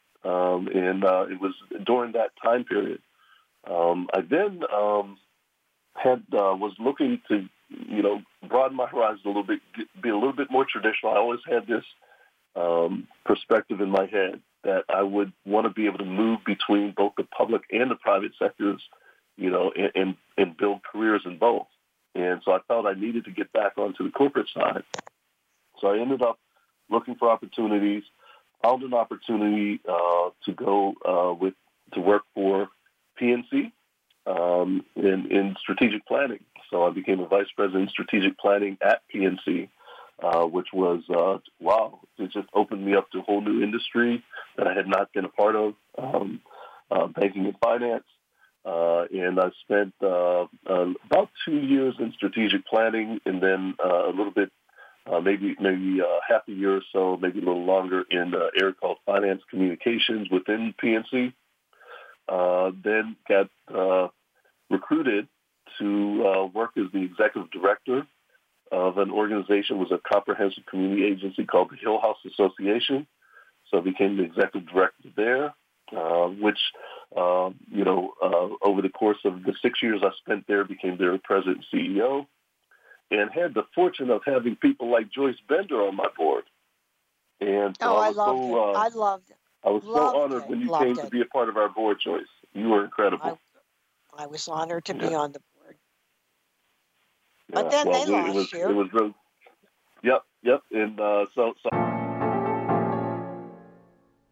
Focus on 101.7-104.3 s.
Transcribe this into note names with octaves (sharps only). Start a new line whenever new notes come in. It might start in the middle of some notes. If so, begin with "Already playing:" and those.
A#2 F3 A3 C#4 F4 A4
A#2 F3 A3 C#4 F4 A4
G4
A4
A#2 F3 A3 C#4 F4 G4
C#5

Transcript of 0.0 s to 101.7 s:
Um, and uh, it was during that time period. Um, I then um, had uh, was looking to you know, broaden my horizons a little bit, be a little bit more traditional. I always had this um, perspective in my head that I would want to be able to move between both the public and the private sectors, you know, and, and, and build careers in both. And so I felt I needed to get back onto the corporate side. So I ended up looking for opportunities, found an opportunity uh, to go uh, with to work for PNC um, in, in strategic planning. So I became a vice president in strategic planning at PNC, uh, which was, uh, wow, it just opened me up to a whole new industry that I had not been a part of, um, uh, banking and finance. Uh, and I spent uh, uh, about two years in strategic planning, and then uh, a little bit, uh, maybe maybe uh, half a year or so, maybe a little longer in uh, area called finance communications within PNC. Uh, then got uh, recruited to uh, work as the executive director of an organization was a comprehensive community agency called the Hill House Association. So I became the executive director there, uh, which, uh, you know, uh, over the course of the six years I spent there, became their president and CEO, and had the fortune of having people like Joyce Bender on my board. And so oh, I, I loved so, it. Uh, I loved it. I was loved so honored it. when you loved came it. to be a part of our board, Joyce. You were incredible. I, I was honored to yeah. be on the But then well, they lost it was, you. It was really, yep, yep. And uh, so, so